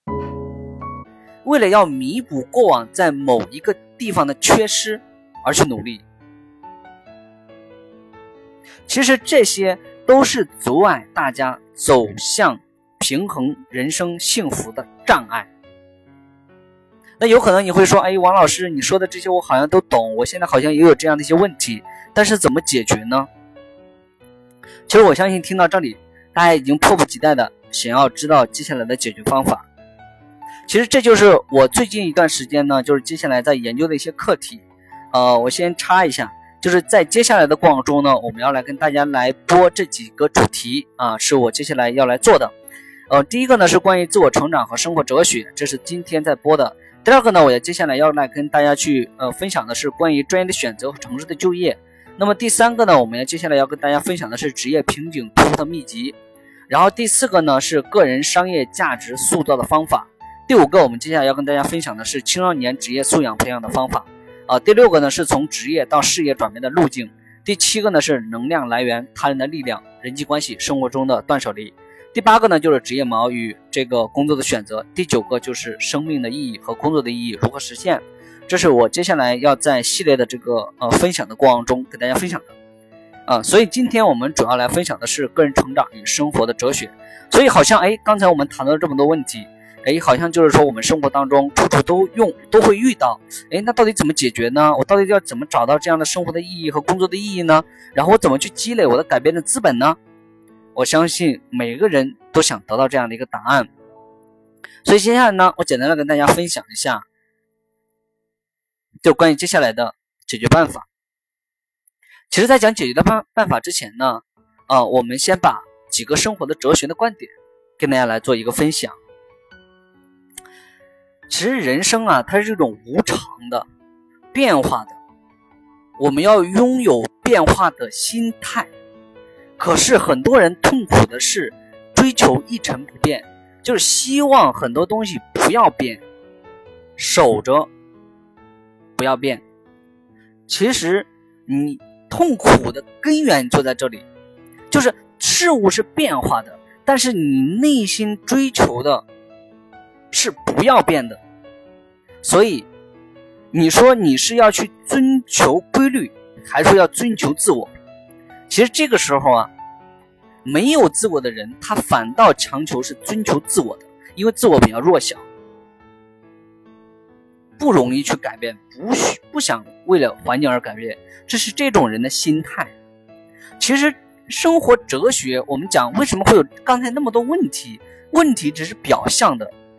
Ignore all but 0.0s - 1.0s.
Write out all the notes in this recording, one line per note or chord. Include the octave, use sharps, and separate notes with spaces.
E2 C#3 G#3 B5
C#6